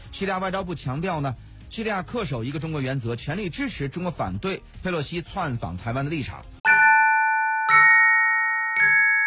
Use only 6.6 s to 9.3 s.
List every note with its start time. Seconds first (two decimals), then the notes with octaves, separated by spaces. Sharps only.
6.65 A5 F#6 A6 D7
7.69 E6 A#6 C#7
8.77 G#6 C#7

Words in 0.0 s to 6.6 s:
叙利亚外交部强调呢，叙利亚恪守一个中国原则，全力支持中国反对佩洛西窜访台湾的立场。